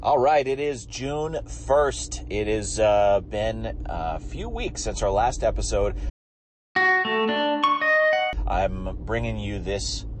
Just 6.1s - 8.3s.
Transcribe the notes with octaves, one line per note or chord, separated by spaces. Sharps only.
F#4
A3
D4
C#6
D#5
F#5